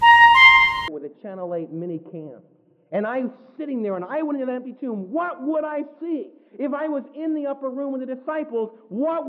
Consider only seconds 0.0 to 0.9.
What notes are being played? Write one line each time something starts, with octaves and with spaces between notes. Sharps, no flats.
A#5
C6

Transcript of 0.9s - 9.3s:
with a Channel 8 mini cam and I was sitting there and I went into that empty tomb. What would I see? If I was in the upper room with the disciples, what